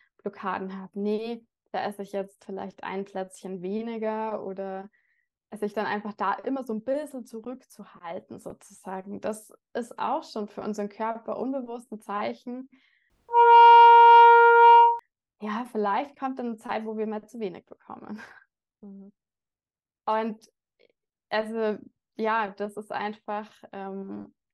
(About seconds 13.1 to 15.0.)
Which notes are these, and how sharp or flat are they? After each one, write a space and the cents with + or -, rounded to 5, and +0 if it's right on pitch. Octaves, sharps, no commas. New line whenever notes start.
A#4 +10